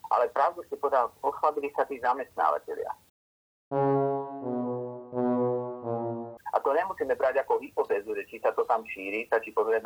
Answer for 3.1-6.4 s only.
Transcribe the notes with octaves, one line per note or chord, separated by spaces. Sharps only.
C#3
B2
B2
A#2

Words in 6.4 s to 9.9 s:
A to nemusíme brať ako hypotézu, že či sa to tam šíri, sa či pozrieť